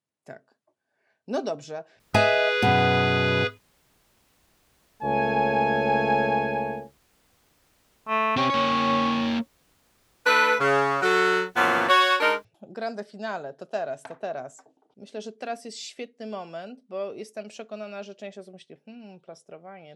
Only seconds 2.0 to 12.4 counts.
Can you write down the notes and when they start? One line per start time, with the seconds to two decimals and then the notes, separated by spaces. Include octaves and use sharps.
2.14 G#4 B4 D#5 E5 G#5
2.62 F#2 B2
5.02 C#2 A3 A#3 C#5 G#5
8.08 A3
8.37 C4 C#4 G4
8.50 A#3 C#5
10.26 A3 D4 A4 B4
10.60 C#3
11.02 F#3 F#4 A4
11.57 F#2 A#2 E3 F3 B3 C#4
11.88 F#4 C#5
12.20 G#3 D4 D#4 A#4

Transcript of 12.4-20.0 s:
grande finale, to teraz, to teraz. Myślę, że teraz jest świetny moment, bo jestem przekonana, że część osób myśli, hmm, plastrowanie,